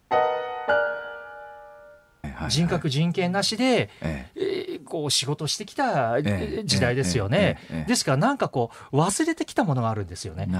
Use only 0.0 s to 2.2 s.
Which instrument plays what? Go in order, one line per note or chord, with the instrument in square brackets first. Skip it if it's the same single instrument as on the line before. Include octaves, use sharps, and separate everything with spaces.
[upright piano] A#4 B4 D#5 F#5 A5
A#4 D5 G#5 F6 F#6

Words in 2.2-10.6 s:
人格人権なしで、ええこう仕事してきた時代ですよね。ですからなんかこう忘れてきたものがあるんですよね。